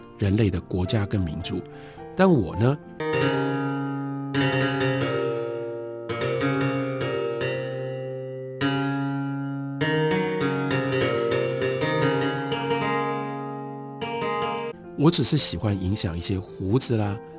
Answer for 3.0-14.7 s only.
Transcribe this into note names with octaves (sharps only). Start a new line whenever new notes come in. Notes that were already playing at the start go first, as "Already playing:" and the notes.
Already playing: D#3
C3
C#3
C#3
C3
C3
C#3
C3
A#2
A#2
C3
C#3
C3
A#2
C3
C#3
D#3
F#3
C#3
C3
C3
A#2
C3
C3
D#3
C#3
C#3
A#3
A#3
G#3
A#3
G#3
A#3